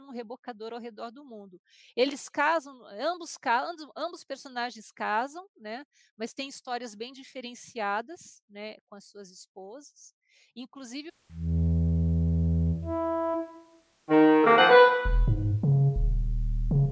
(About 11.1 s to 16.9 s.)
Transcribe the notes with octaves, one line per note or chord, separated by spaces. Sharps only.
E2
E4
D#3
C3 A3 A#3
F3 C4 F#5
B4
E1
G#2
C#3
D#1
C#3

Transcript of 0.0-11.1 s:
num rebocador ao redor do mundo. Eles casam, ambos ca ambos ambos personagens casam, né, mas têm histórias bem diferenciadas, né, com as suas esposas. Inclusive